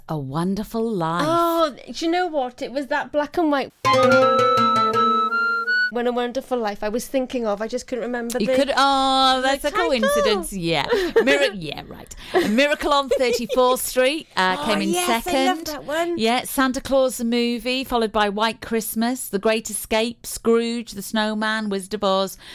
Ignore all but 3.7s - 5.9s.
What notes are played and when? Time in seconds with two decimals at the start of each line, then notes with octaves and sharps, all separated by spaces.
3.85 C#4 C6
3.93 C4 D#6
4.03 B3
4.09 C4 F6
4.21 A#3 E6
4.39 B3
4.57 A#3
4.76 A3
4.93 A#3 E6
5.30 F6
5.66 F#6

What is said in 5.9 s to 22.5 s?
one, A Wonderful Life, I was thinking of. I just couldn't remember You the. could, oh, that's a title. coincidence. Yeah, Mir- yeah, right. A Miracle on Thirty Fourth Street uh, Oh, came in yes, I second. love that one. Yeah, Santa Claus the movie, followed by White Christmas, The Great Escape, Scrooge, The Snowman, Wizard of Oz,